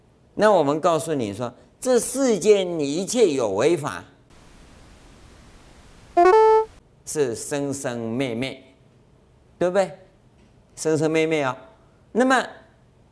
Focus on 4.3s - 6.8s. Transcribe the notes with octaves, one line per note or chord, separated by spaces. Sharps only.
F4
F#4
A4